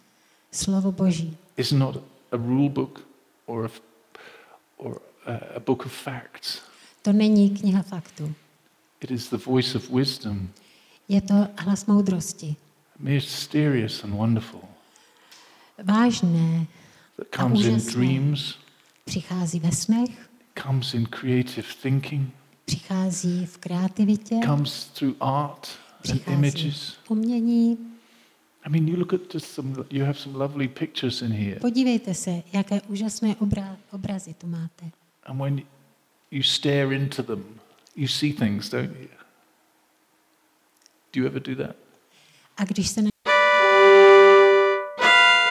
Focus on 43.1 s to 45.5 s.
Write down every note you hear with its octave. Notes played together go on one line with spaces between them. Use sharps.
B4 D5
G4
B4 F5